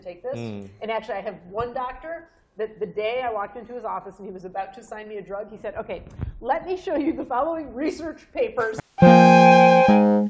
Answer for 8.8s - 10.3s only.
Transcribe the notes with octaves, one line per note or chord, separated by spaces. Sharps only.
F3 A#3 C5 G5 G#5
G#2 G#3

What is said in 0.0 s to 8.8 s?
take this? Mm. And actually, I have one doctor that the day I walked into his office and he was about to sign me a drug, he said, okay, let me show you the following research papers